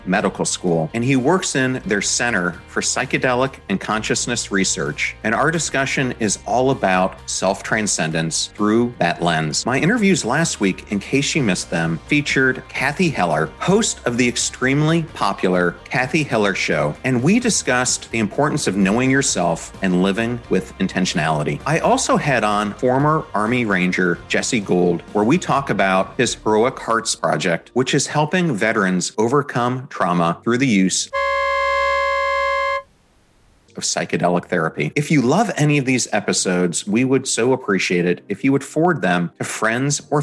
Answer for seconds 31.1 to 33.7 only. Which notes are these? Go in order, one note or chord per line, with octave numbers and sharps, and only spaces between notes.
C#5 C6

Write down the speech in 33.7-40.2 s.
of psychedelic therapy. If you love any of these episodes, we would so appreciate it if you would forward them to friends or